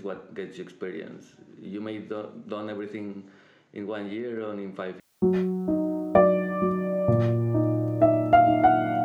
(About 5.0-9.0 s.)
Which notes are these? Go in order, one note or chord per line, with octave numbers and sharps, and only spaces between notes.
F#3
D#4
F#3 D5
F#3
A#2
D#4
D#4 E5
F5
D#4
F#5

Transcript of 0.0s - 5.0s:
what gets you experience. You may do done everything in one year or in five